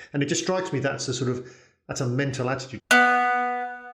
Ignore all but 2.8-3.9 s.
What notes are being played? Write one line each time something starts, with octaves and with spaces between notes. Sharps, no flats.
B3